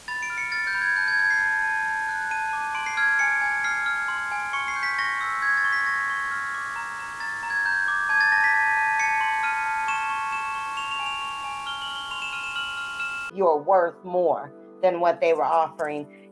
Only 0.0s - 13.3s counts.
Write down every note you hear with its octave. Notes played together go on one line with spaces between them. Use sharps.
B5 A6
D7
F6
C#7
F6 A6
G6
B5
G#6
A5 G6
G#6
A5 G#6
C7
A5
A5
A5
F#6
A5 D#7
D6
C6 D7
C7
F6 G#6
G#5 C#7
G#5
F6 C7
F6
C6
G#5
C#6 C#7
C7
G6
B6
C#6 A#6
E6
G6 G#6
A6
C#6
B6
C#6 A#6
C#6
F6
D6
A#5
A#5
A#5 A6
A#5
G#6
A#5 G6
D6
A5 G#6
A6
A5 A#6
B6
A5
A5
A5 C#7
C6
F6 D#7
A5
C#6 E7
C#6
C#6 E7
C#6
C#6 F7
F7
G#5
F7
C#6
G#5
F6 G7
F#7
F6
G7
C6 F7
E7
F6 D#7
E7
F6 F#7
F6
F6 E7